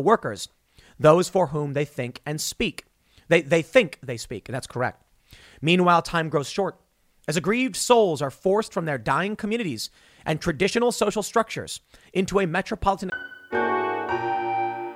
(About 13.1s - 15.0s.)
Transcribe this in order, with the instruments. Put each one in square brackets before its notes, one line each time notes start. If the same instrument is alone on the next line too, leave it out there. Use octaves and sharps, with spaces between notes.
[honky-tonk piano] F#6
[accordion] A2 D4 G#4 [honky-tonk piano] A#3 G6 [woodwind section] F#4
[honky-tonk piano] A#2 A#5 [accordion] D4 [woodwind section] G5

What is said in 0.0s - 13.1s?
workers, those for whom they think and speak. They, they think they speak, and that's correct. Meanwhile, time grows short. As aggrieved souls are forced from their dying communities and traditional social structures into a metropolitan